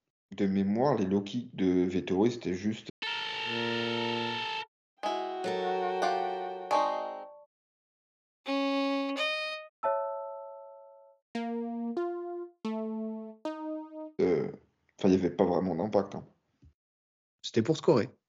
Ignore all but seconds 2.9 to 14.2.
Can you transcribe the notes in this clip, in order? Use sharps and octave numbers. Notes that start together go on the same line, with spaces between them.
A4 A#4
A#2
G#3 E4 F#4 G5
F#3 A4 A#4
F4 G4 F#5
G#3 C4 D#4 D5 A5 C#6
C#4
D#5
C#5 E5 A5 E6
A#3
F4
A3
D#4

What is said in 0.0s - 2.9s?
de mémoire, les low kicks de Vettori, c'était juste.